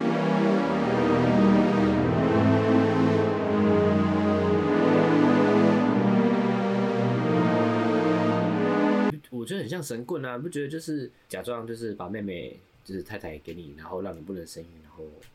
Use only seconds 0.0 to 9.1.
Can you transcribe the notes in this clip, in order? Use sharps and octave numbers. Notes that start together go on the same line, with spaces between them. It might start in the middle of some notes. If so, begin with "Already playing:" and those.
Already playing: E3 G3 A#3 C#4
E2 B2 G3 A#3 D#4
G#2 E3 A3 C4
F#2 D#3 G#3
A2 E3 G#3 B3 D4
B2 G3 A#3
A2 F3 A#3 D#4
G#3 B3 D4